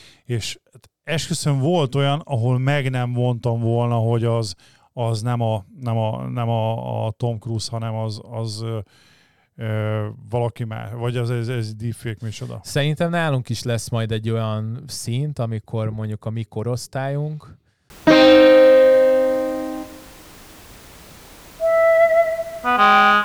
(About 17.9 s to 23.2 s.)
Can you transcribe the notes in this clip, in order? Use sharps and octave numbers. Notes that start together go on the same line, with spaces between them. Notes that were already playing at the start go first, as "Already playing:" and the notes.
C4 D#4
E5
B3
G#3 G5